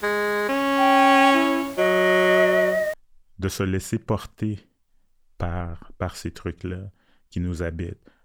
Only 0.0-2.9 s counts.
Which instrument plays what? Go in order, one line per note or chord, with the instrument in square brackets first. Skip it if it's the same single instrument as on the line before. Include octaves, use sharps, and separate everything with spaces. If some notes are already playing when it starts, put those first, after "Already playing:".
[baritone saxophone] G#3
C#4
[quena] G5
E4
[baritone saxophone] F#3 [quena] D#5